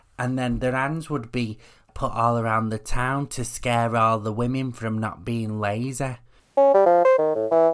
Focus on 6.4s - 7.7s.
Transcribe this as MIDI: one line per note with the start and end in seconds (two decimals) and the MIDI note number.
6.57 6.71 61
6.74 6.81 55
6.86 7.00 53
7.05 7.13 72
7.18 7.33 51
7.35 7.46 45
7.51 7.68 52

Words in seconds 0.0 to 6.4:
and then their hands would be put all around the town to scare all the women from not being lazy.